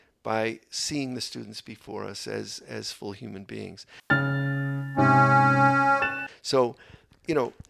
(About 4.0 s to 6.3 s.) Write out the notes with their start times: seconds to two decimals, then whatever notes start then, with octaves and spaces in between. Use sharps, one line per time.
4.10 C#3 F6 A6
4.97 G#2 C3 C#4
6.02 F#6 A6 E7